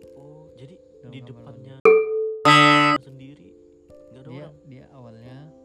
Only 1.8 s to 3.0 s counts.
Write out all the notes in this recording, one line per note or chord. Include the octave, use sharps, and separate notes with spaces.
A4
D3 D#6 E6 B6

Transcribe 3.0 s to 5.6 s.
sendiri nggak ada dia orang? dia awalnya